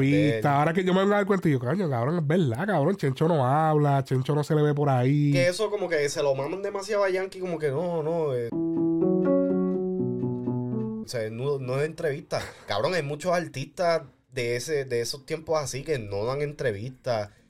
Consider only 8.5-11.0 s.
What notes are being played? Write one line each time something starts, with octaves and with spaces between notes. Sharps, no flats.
E3
E3
F#3
C#4
F#3
F#3
B2
B2
B2
A3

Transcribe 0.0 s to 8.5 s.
entrevistas. Ahora que yo me vengo a dar cuenta, y yo, coño, cabrón, es verdad, cabrón, Chencho no habla, Chencho no se le ve por ahí. Que eso como que se lo maman demasiado a Yankee, como que no, no, eh,